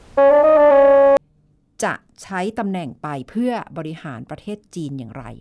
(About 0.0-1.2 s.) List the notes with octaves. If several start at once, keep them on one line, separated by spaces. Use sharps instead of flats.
C#4
D4
D#4
D4
C#4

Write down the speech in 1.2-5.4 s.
จะใช้ตำแหน่งไปเพื่อบริหารประเทศจีนอย่างไร